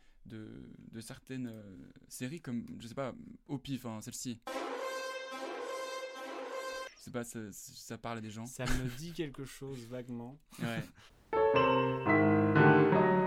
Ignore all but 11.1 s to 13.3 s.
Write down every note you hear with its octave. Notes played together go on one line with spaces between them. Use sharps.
A4 C#5
C3 A#4 C5 E7 F#7
G#2 D#3 E4 E5 B6
D3 D#3 A3 G4
F#3 D#5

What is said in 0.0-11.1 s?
de, de certaines séries comme, je sais pas, au pif, hein, celle-ci sais pas, ça, parle à des gens. Ça me dit quelque chose vaguement. Ouais.